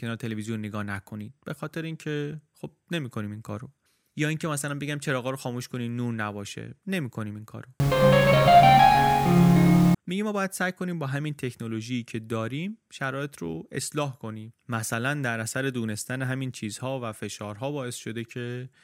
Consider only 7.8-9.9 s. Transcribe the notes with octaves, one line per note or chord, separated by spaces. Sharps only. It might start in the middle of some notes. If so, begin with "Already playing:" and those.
Already playing: C#3
C5
G3
C#5
C#5
C#3 D#5
F5
A#3 G5
G#5
C#3
F3
D#4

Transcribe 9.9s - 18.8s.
میگیم ما باید سعی کنیم با همین تکنولوژی که داریم شرایط رو اصلاح کنیم. مثلا در اثر دونستن همین چیزها و فشارها باعث شده که